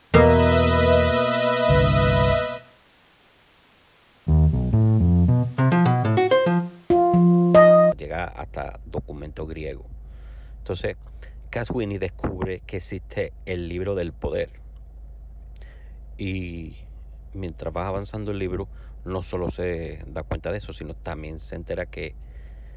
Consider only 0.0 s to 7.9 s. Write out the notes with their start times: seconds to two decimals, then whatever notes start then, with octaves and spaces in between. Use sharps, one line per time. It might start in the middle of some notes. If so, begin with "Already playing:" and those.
0.14 E2 B2 A#3 B4 D#5 E5
1.68 G1 C2 D3
4.28 D#2
4.53 B1
4.73 A2
5.00 F2
5.28 B2
5.58 C3
5.72 F3
5.86 B2
6.05 A2
6.17 F#4
6.31 C5
6.46 F3
6.90 F4
7.14 F3
7.55 D#5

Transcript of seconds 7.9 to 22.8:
llega hasta documentos griegos. Entonces, Caswini descubre que existe el libro del poder. Y mientras va avanzando el libro, no solo se da cuenta de eso, sino también se entera que